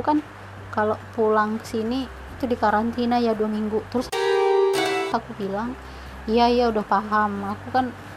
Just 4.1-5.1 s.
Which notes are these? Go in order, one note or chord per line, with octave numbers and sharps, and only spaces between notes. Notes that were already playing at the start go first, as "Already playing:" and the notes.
G4 G#4 A#4 B4
A3 E4 B4 F#5
E4